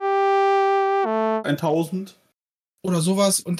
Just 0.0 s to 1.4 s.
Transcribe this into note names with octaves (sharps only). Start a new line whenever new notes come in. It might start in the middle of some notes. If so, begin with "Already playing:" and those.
Already playing: G4
A3